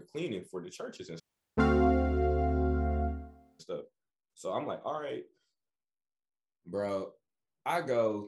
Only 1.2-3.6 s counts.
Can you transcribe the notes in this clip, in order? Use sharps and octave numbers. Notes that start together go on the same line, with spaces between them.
D2 A3 C4 F#4 F5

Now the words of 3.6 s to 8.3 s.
stuff. So I'm like, all right, bro. I go